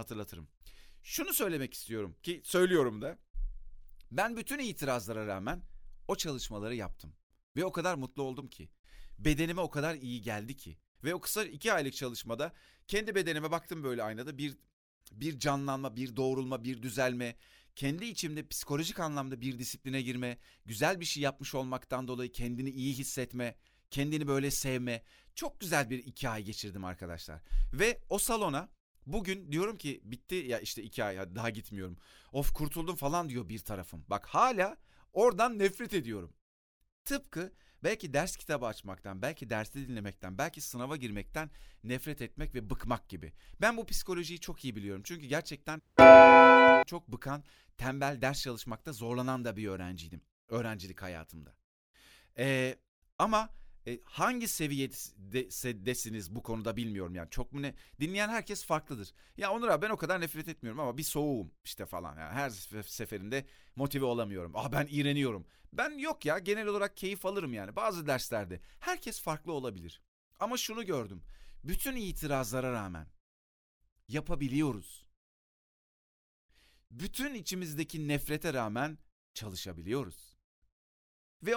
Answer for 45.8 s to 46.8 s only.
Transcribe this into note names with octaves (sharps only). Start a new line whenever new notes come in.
C4 G4 B4 E5 G#5 D7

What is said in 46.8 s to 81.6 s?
çok bıkan, tembel ders çalışmakta zorlanan da bir öğrenciydim. Öğrencilik hayatımda. Ee, ama E, hangi seviyedesiniz bu konuda bilmiyorum yani. Çok mu ne? Dinleyen herkes farklıdır. Ya Onur abi ben o kadar nefret etmiyorum ama bir soğuğum işte falan. Yani her seferinde motive olamıyorum. Ah ben iğreniyorum. Ben yok ya genel olarak keyif alırım yani bazı derslerde. Herkes farklı olabilir. Ama şunu gördüm. Bütün itirazlara rağmen yapabiliyoruz. Bütün içimizdeki nefrete rağmen çalışabiliyoruz. Ve